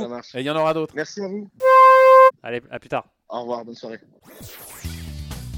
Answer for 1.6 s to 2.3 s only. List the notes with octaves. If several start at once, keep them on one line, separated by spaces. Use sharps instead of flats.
C5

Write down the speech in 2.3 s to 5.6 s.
Allez, à plus tard. Au revoir, bonne soirée.